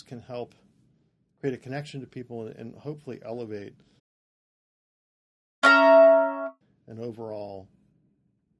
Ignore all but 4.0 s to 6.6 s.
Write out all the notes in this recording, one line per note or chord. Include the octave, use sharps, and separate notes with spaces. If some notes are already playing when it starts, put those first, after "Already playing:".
C#4 E5 A#5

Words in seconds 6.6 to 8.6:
an overall